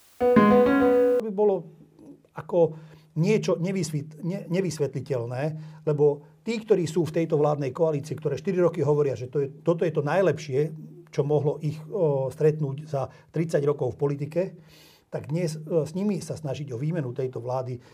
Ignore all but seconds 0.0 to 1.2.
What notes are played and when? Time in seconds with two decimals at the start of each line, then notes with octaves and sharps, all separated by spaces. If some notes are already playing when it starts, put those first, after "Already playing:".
0.21 B3
0.36 G#3
0.50 B3
0.66 C#4
0.80 B3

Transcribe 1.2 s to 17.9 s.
by bolo ako niečo nevysvetliteľné, lebo tí, ktorí sú v tejto vládnej koalícii, ktoré 4 roky hovoria, že to je, toto je to najlepšie, čo mohlo ich stretnúť za 30 rokov v politike, tak dnes s nimi sa snažiť o výmenu tejto vlády